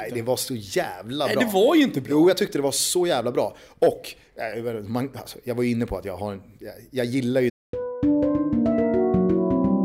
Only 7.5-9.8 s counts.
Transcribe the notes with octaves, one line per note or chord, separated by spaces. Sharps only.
B4
D4
C5
D#4
A#3
E5
A#4
F#4
F#3
E4
C4
G3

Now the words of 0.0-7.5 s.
Nej, det var så jävla bra. Nej, det var ju inte bra. Jo, jag tyckte det var så jävla bra. Och, eh, man, alltså, jag var inne på att jag har jag, jag gillar ju